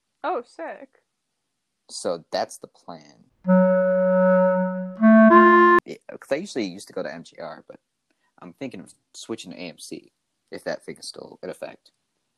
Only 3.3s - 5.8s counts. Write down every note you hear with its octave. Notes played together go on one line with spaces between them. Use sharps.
F#3
A3
F4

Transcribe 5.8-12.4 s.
Because I usually used to go to MGR, but I'm thinking of switching to AMC if that thing is still in effect.